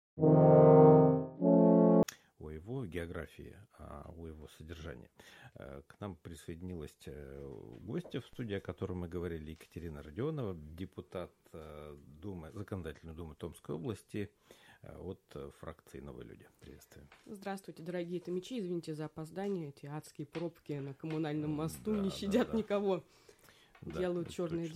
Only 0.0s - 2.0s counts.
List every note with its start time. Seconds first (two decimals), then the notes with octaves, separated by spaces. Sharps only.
0.19 F2 C3 D#3
1.40 F3 A3 C#4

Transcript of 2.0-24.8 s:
о его географии, а о его содержании. Э, к нам присоединилась э, гостья в студии, о которой мы говорили, Екатерина Родионова, депутат э, Думы, Законодательной Думы Томской области от фракции «Новые люди». Приветствуем. Здравствуйте, дорогие томичи. Извините за опоздание. Эти адские пробки на коммунальном мосту да, не щадят да, да. никого. Да, Делают черное точно.